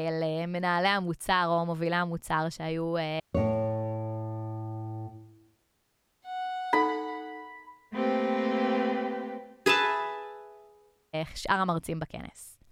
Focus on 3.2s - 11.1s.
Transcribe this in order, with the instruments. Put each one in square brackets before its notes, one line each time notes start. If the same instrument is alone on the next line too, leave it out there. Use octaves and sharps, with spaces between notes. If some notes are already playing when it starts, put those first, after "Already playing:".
[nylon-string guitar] A2 C#5
[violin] F#5
[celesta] D#4 A4 [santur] B5
[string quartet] A3 A#3 C4 G4 B4
[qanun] G#4 B4 E5 A5